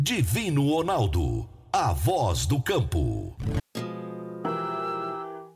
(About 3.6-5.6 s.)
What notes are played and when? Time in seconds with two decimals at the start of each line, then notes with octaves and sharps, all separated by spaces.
3.75 B2 F3 G#3
4.45 E3 G4 A#4 E6